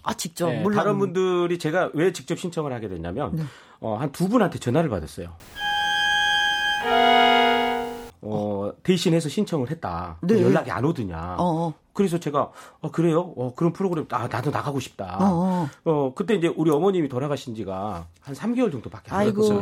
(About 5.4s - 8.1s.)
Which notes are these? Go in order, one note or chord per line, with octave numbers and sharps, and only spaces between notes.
G#5 G6 G#6
B3 G#4 A#4 F5 F#5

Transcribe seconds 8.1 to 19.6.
어, 대신해서 신청을 했다. 네. 연락이 안 오더냐. 어. 그래서 제가 어, 그래요? 어, 그런 프로그램 아, 나도 나가고 싶다. 어. 어, 그때 이제 우리 어머님이 돌아가신 지가 한 3개월 정도밖에 안. 됐어요.